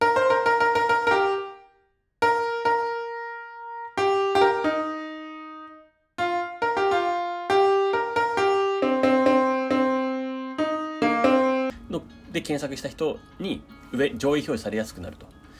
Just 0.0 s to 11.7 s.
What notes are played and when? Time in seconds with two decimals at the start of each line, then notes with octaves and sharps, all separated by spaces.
0.01 A#4
0.16 C5
0.30 A#4
0.46 A#4
0.60 A#4
0.75 A#4
0.89 A#4
1.07 A#4
1.11 G4
2.22 A#4
2.65 A#4
3.97 G4
4.35 G4
4.41 A#4
4.64 D#4
6.18 F4
6.62 A#4
6.77 G4
6.91 F4
7.50 G4
7.93 A#4
8.16 A#4
8.37 G4
8.82 C4
9.03 C4
9.26 C4
9.71 C4
10.58 D#4
11.02 A#3
11.24 C4